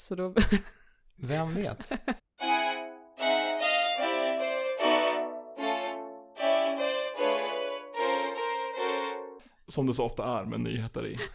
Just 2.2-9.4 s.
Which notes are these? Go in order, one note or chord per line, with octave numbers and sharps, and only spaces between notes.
C4 E4 G#4 F#5 G#5
C4 D#4 G#4 E5 F#5
D#5 F5
C4 E4 G4 D5 E5
C5 D5
B3 D#4 F#4 A4 D5 E5
A3 C#4 F4 A4
C#4 E4 G4 D5 E5
C5 D5
A3 D4 F4 G#4 B4 C#5
C#4 F4 A4 A#4 C5
A#4 C5
C#4 F#4 A4 A#4 C5